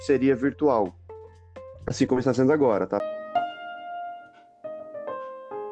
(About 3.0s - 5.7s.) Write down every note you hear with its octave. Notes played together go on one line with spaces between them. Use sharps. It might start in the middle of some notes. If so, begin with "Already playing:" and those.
Already playing: D#5
F5
D#5
D#5
D5
C5
G#4